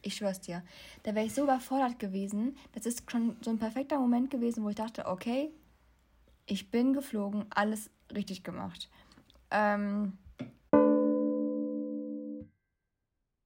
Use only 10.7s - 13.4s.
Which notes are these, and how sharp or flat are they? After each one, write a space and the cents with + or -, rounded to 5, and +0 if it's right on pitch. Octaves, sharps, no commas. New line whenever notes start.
A3 +0 D4 +0 B4 +35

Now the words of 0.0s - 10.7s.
Ich schwör's dir. Da wäre ich so überfordert gewesen. Das ist schon so ein perfekter Moment gewesen, wo ich dachte, okay, ich bin geflogen, alles richtig gemacht. Ähm,